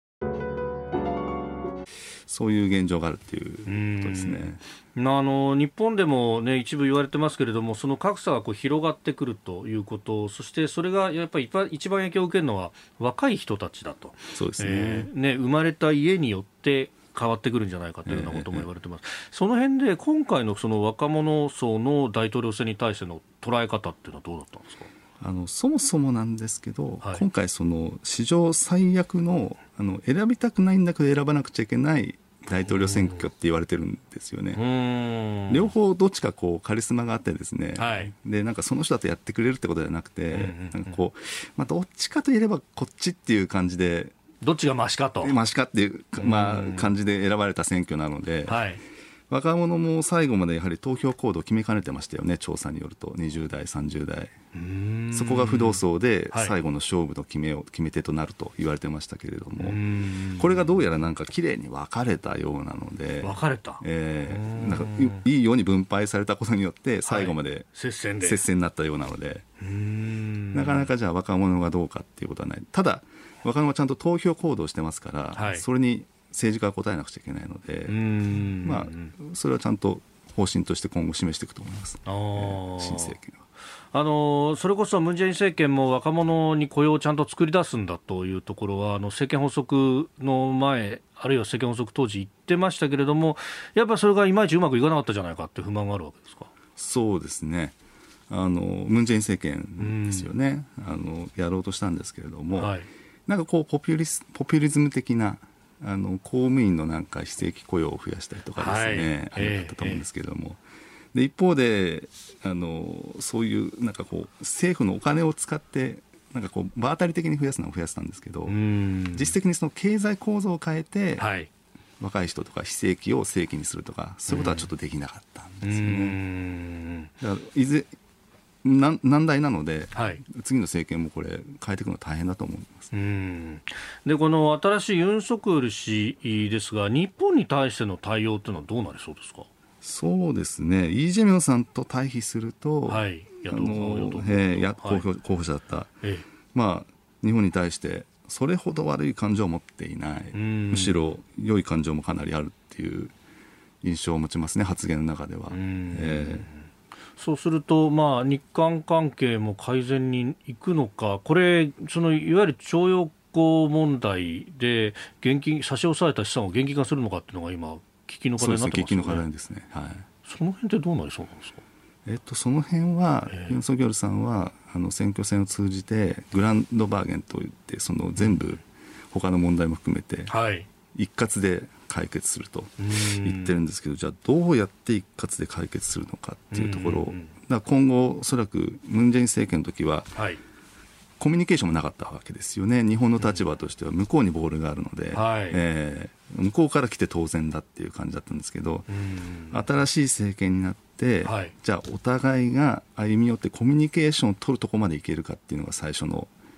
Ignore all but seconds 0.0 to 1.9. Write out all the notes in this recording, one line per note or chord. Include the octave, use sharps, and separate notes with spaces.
D2 C#3 F#3 B4
B4
B4
C#2 C#3 F#3 B3 D4 F#5
F5
C#6
C#6
F#3 C#4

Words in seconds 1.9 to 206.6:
そういう現状があるっていうことですね。あの日本でも、ね、一部言われてますけれども、その格差がこう広がってくるということ、そしてそれがやっぱり一番影響を受けるのは若い人たちだと、そうですね。えー、ね生まれた家によって変わってくるんじゃないかというようなことも言われてます、えー、その辺で今回のその若者層の大統領選に対しての捉え方っていうのはどうだったんですか？あのそもそもなんですけど、はい、今回、その史上最悪のあの選びたくないんだけど選ばなくちゃいけない大統領選挙って言われてるんですよね。両方どっちかこうカリスマがあってですね、はい、でなんかその人だとやってくれるってことではなくて、なんかこう、まあ、どっちかといえばこっちっていう感じでどっちがマシかと。マシかっていう、まあ、感じで選ばれた選挙なので、はい、若者も最後までやはり投票行動を決めかねてましたよね、調査によると、20代、30代、そこが不動層で最後の勝負の決めを決め手となると言われてましたけれども、これがどうやらなんか綺麗に分かれたようなので、分かれた、えー、なんかいいように分配されたことによって、最後まで接戦で。接戦になったようなので、なかなかじゃあ若者がどうかっていうことはない。ただ若者はちゃんと投票行動してますから、はい、それに政治家は答えなくちゃいけないので、まあ、それはちゃんと方針として今後示していくと思います、新政権は。あのそれこそムン・ジェイン政権も若者に雇用をちゃんと作り出すんだというところは、あの政権発足の前、あるいは政権発足当時言ってましたけれども、やっぱりそれがいまいちうまくいかなかったじゃないかって不満があるわけですか？そうですね。あのムン・ジェイン政権ですよね、あのやろうとしたんですけれども、はい、なんかこうポピュリスポピュリズム的なあの公務員のなんか非正規雇用を増やしたりとかですね、はい、あれだったと思うんですけれども、えー、で一方であのそういうなんかこう政府のお金を使ってなんかこう場当たり的に増やすのは増やしたんですけど実質的にその経済構造を変えて、はい、若い人とか非正規を正規にするとかそういうことはちょっとできなかったんですよね。だからいず難題なので、はい、次の政権もこれ、変えていくの大変だと思います。でこの新しいユン・ソクール氏ですが、日本に対しての対応というのはどうなりそうですか？そうですね、イ・ジェミョンさんと対比すると、はい、野党候補候補者だった、ええ、まあ、日本に対して、それほど悪い感情を持っていない、むしろ良い感情もかなりあるっていう印象を持ちますね、発言の中では。えーそうすると、まあ、日韓関係も改善にいくのか、これ、そのいわゆる徴用工問題で現金差し押さえた資産を現金化するのかっていうのが今、危機の課題になってますね。危機の課題ですね。はい。その辺ってどうなりそうなんですか？えっと、その辺は、ユン・ソギョルさんはあの選挙戦を通じてグランドバーゲンといってその全部他の問題も含めて、はい、一括で解決すると言ってるんですけどじゃあどうやって一括で解決するのかっていうところ。をだ今後おそらくムン・ジェイン政権の時は、はい、コミュニケーションもなかったわけですよね。日本の立場としては向こうにボールがあるので、はい、えー、向こうから来て当然だっていう感じだったんですけど新しい政権になって、はい、じゃあお互いが歩み寄ってコミュニケーションを取るとこまでいけるかっていうのが最初の